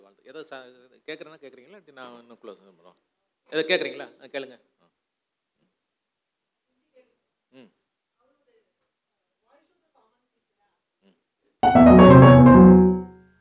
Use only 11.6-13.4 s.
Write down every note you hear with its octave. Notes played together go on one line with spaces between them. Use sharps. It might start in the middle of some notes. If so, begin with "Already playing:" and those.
F#5
E2 E5
D#5
F#3
C#5
C3 C5
E2 C#5
E2
C5
F#3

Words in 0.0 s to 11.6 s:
வாழ்ந்து எதை ச கேட்குறேன்னா கேட்குறீங்களா நான் இன்னும் க்ளோஸ் பண்ணுறோம் எதை கேட்குறீங்களா ஆ, கேளுங்க. ஆ. ம். ம்.